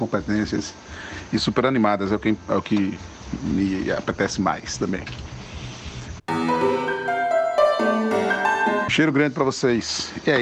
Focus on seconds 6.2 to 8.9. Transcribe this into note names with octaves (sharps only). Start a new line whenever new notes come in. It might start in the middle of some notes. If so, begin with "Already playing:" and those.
E2
B4
C3
G6
F5
E5
D5
A3
C2
G6
A5
G#3